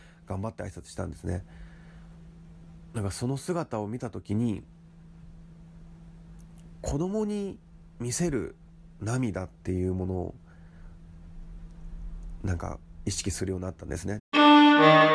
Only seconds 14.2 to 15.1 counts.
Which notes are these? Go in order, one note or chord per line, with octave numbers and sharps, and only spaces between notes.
D4
D#3